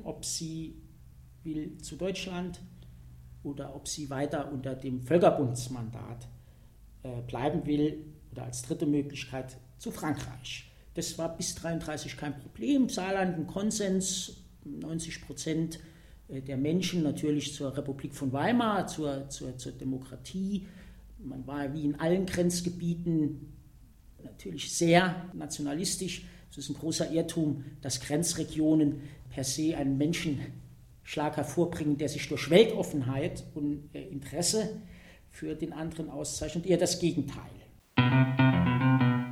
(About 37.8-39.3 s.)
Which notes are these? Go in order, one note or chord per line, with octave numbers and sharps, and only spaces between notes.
B2
C3
C3
F2
B2
C3
B2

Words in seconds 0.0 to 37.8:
ob sie will zu Deutschland oder ob sie weiter unter dem Völkerbundsmandat äh, bleiben will oder als dritte Möglichkeit zu Frankreich. Das war bis 1933 kein Problem. Saarland ein Konsens, 90 Prozent äh, der Menschen natürlich zur Republik von Weimar, zur, zur, zur Demokratie. Man war wie in allen Grenzgebieten natürlich sehr nationalistisch es ist ein großer Irrtum, dass Grenzregionen per se einen Menschenschlag hervorbringen, der sich durch Weltoffenheit und äh, Interesse für den anderen auszeichnet. Eher das Gegenteil